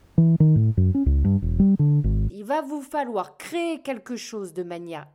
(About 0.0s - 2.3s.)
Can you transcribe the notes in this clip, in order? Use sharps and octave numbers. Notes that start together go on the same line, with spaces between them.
E3
D#3
A2
F#2
C#4
C#2
G2
E1
G3
D3
G#1